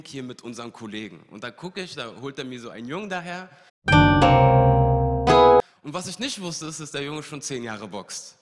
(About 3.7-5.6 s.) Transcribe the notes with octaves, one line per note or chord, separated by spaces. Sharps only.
F#1 F#2 D#3 D4 G5
C#2 C3 A#3 C4 C#5
B3 E4 G#4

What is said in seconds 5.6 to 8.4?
Und was ich nicht wusste, ist, dass der Junge schon zehn Jahre boxt.